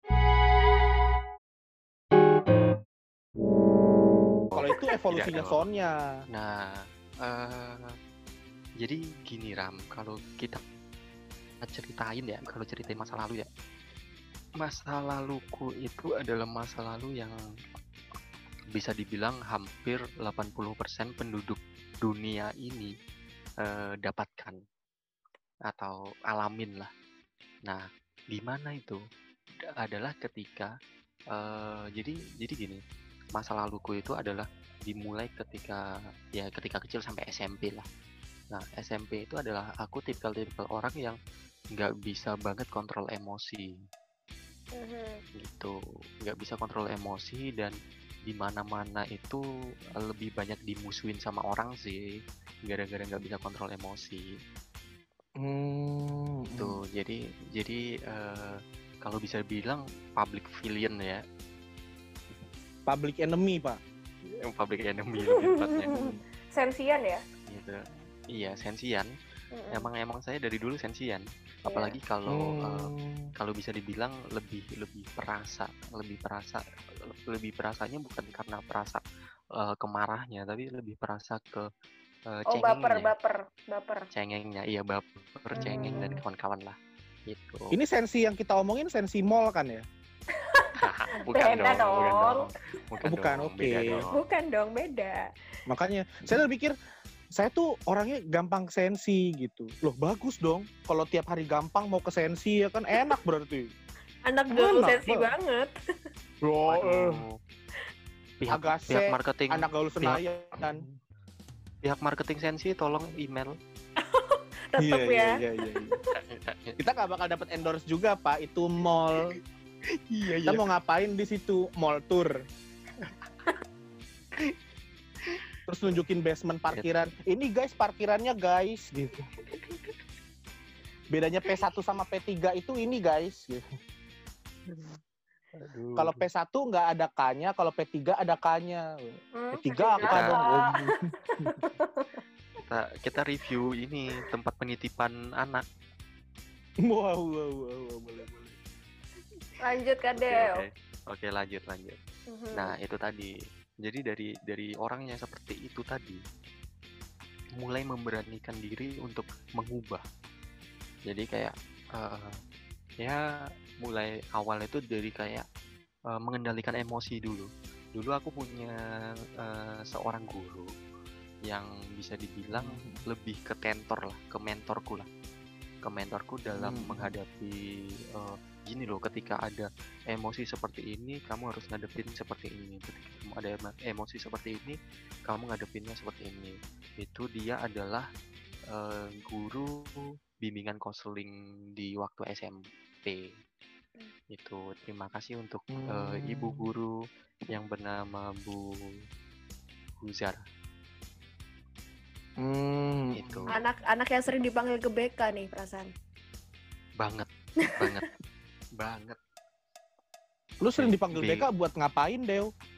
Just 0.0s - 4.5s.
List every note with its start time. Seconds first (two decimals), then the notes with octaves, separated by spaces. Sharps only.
0.10 B1 G#4 F#5 B5
2.11 D#3 G3 F#4 G#4
2.46 F2 A2 F3 D#4
3.37 C2 A2 G3 G#3